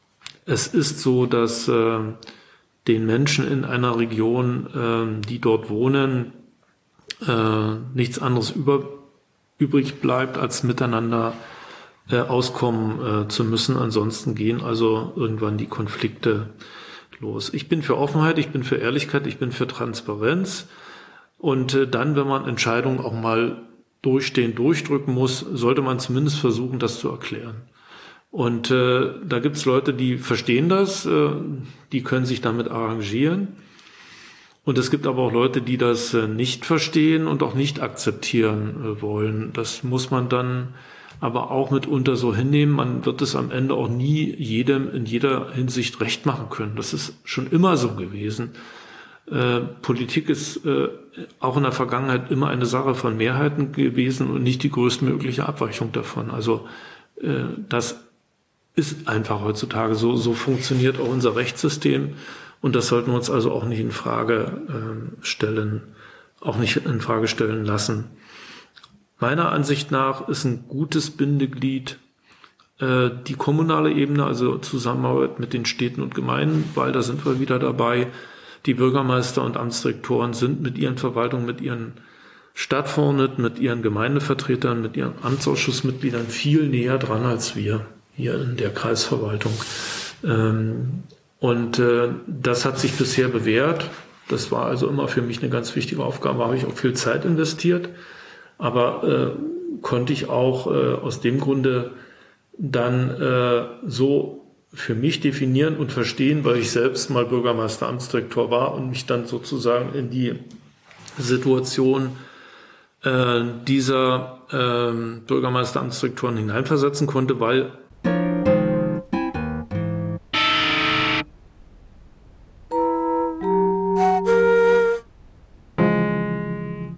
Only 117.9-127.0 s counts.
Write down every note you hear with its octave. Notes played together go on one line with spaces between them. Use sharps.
F3 D4 E4 A#4 C#5
C3 D#3 F3 G#3 D#4 C5
C4 E4 G#5
D#2 B4 G#5
G#2 E3
D#3 A4
E4 B4 A#5
F#3 G4 A#5
F#5
A#4
C#3 E3 F3 G#3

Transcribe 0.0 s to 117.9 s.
es ist so, dass den Menschen in einer Region, die dort wohnen, nichts anderes über, übrig bleibt, als miteinander auskommen äh, zu müssen. Ansonsten gehen also irgendwann die Konflikte los. Ich bin für Offenheit, ich bin für Ehrlichkeit, ich bin für Transparenz. Und äh, dann, wenn man Entscheidungen auch mal durchstehen, durchdrücken muss, sollte man zumindest versuchen, das zu erklären. Und äh, da gibt's Leute, die verstehen das, äh, die können sich damit arrangieren. Und es gibt aber auch Leute, die das äh, nicht verstehen und auch nicht akzeptieren äh, wollen. Das muss man dann aber auch mitunter so hinnehmen. Man wird es am Ende auch nie jedem in jeder Hinsicht recht machen können. Das ist schon immer so gewesen. Äh, Politik ist äh, auch in der Vergangenheit immer eine Sache von Mehrheiten gewesen und nicht die größtmögliche Abweichung davon. Also äh, das ist einfach heutzutage so. So funktioniert auch unser Rechtssystem und das sollten wir uns also auch nicht in Frage äh, stellen, auch nicht in Frage stellen lassen. Meiner Ansicht nach ist ein gutes Bindeglied äh, die kommunale Ebene, also Zusammenarbeit mit den Städten und Gemeinden, weil da sind wir wieder dabei. Die Bürgermeister und Amtsdirektoren sind mit ihren Verwaltungen, mit ihren stattfindet, mit ihren Gemeindevertretern, mit ihren Amtsausschussmitgliedern viel näher dran als wir hier in der Kreisverwaltung. Ähm, und äh, das hat sich bisher bewährt. Das war also immer für mich eine ganz wichtige Aufgabe, habe ich auch viel Zeit investiert. Aber äh, konnte ich auch äh, aus dem Grunde dann äh, so für mich definieren und verstehen, weil ich selbst mal Bürgermeister Amtsdirektor war und mich dann sozusagen in die Situation äh, dieser äh, Bürgermeister Amtsdirektoren hineinversetzen konnte, weil